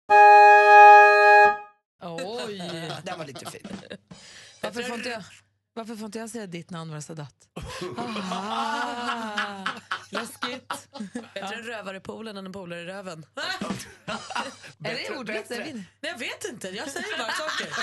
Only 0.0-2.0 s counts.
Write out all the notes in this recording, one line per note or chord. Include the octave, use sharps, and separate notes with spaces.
G#4 D#5 G#5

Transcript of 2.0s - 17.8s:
Oj! Den var lite fin. Varför får inte jag, varför får inte jag säga ditt namn Sadat? Ah, läskigt. Bättre en rövare i poolen än en polare i röven. Är det ordvits? Är det- Nej, jag vet inte, jag säger bara saker.